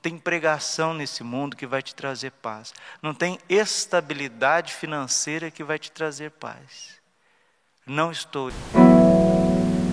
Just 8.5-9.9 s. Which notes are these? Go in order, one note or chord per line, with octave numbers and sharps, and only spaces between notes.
A2 E3 F#3 B3 E4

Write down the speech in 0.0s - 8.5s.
tem pregação nesse mundo que vai te trazer paz. Não tem estabilidade financeira que vai te trazer paz. Não estou